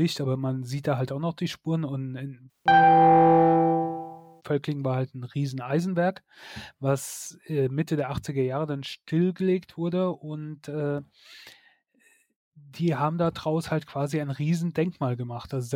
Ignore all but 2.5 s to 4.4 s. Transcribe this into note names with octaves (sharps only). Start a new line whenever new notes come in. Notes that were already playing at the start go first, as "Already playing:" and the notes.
E3 G5